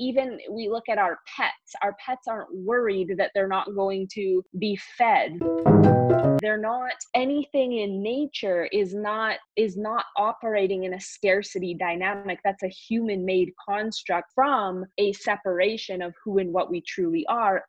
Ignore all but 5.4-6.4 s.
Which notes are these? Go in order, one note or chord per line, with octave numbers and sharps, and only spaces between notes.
E4 B4
G#2 D#3 E3 G3 G#3
B2 B4 G5
F4 E5 G5
C#3 D#5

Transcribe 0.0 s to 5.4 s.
Even we look at our pets. Our pets aren't worried that they're not going to be fed.